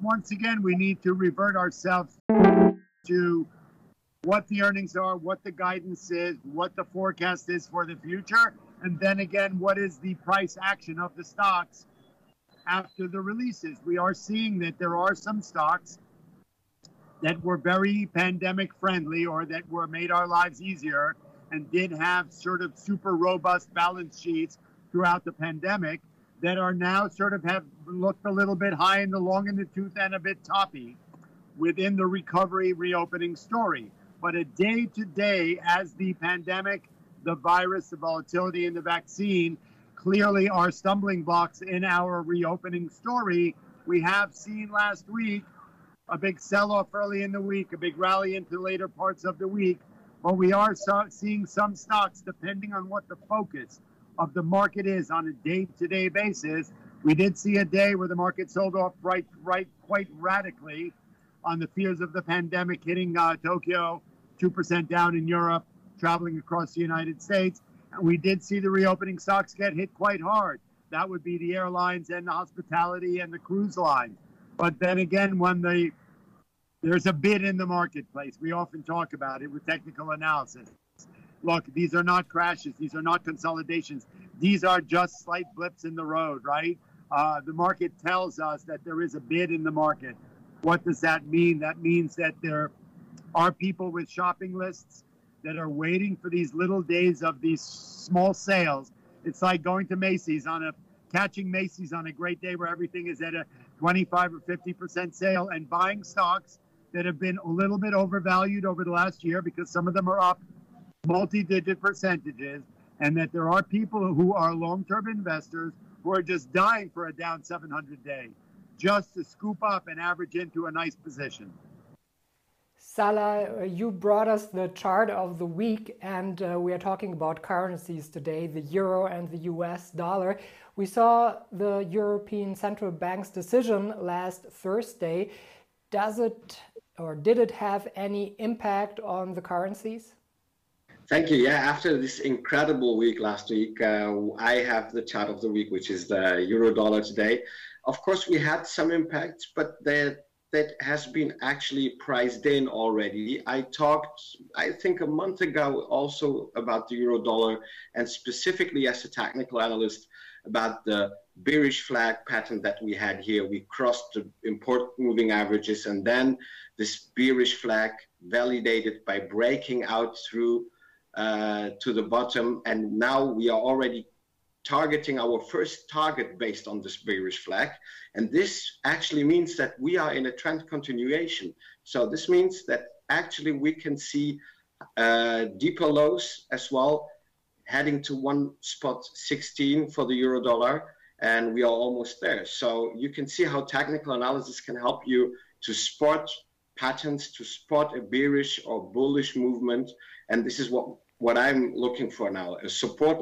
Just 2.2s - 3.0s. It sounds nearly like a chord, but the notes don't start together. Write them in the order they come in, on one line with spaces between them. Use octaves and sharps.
A3 G#4 F#3 G4 E4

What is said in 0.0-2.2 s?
once again, we need to revert ourselves